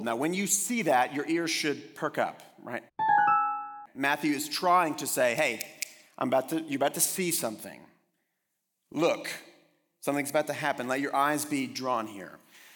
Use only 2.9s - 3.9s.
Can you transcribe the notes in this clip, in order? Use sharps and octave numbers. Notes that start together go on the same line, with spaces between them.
A5
G#5
F#6
E6